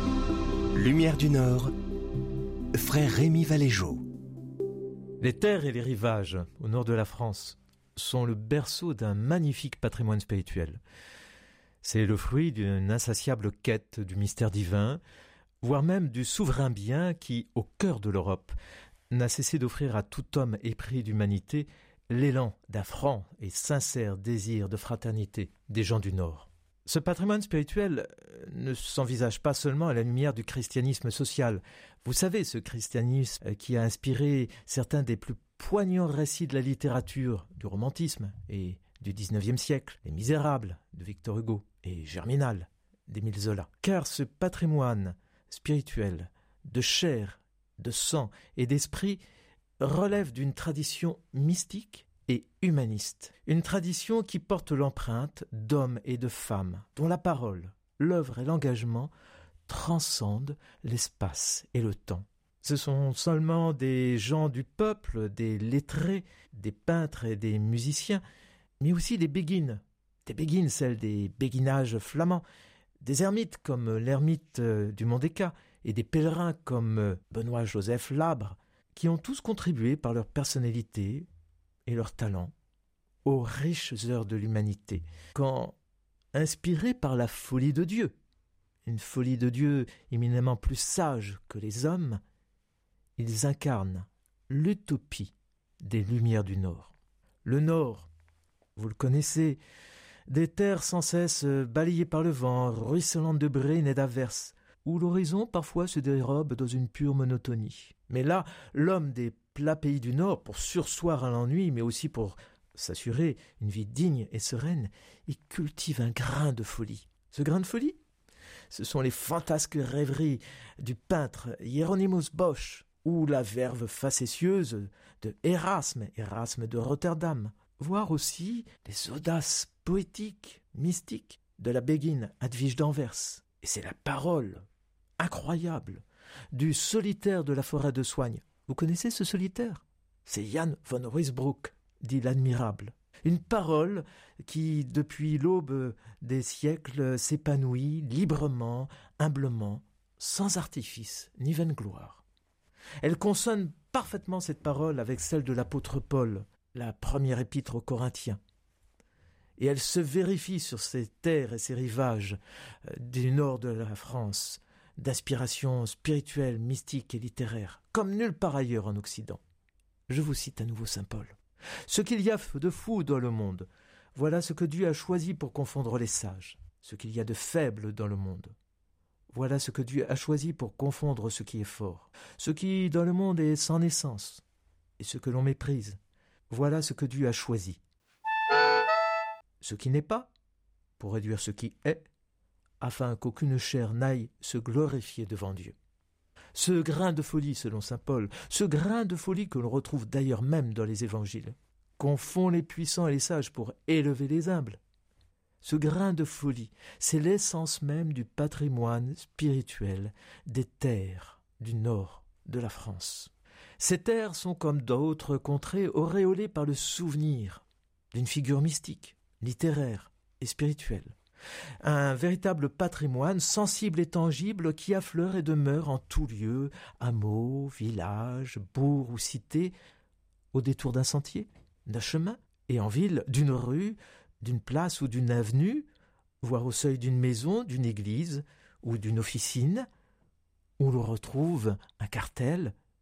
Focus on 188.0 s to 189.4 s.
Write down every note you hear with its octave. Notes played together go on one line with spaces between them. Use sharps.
A5
A4 B4 F#5
E5